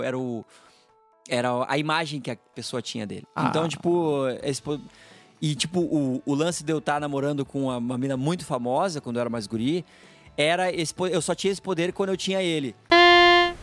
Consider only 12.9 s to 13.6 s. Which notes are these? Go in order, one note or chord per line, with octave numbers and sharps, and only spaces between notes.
F4